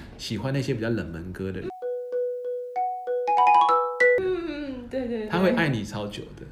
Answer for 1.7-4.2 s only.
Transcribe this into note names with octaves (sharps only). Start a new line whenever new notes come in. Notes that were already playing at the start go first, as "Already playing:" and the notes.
Already playing: F#5
B4
B4
B4
F#5
B4
G#5
F#5 B5
G#5
B5
C#6
B4 E6
B4 B6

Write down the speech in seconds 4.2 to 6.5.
嗯，对对。他会爱你超久的。